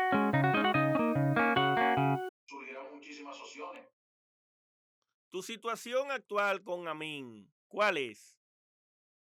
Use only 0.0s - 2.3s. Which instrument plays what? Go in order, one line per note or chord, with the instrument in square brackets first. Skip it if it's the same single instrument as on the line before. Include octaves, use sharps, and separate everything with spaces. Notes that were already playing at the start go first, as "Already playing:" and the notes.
Already playing: [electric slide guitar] F#4
G#3 C#4
C#3 D#4
F#4
G#3 C#4 D#4 D#5
F#4 F#5
C#3 D#4 D#5
C#4
A#3
C#3
A#3 C#4
C#3 F#4 F#5
A#3 C#4
C#3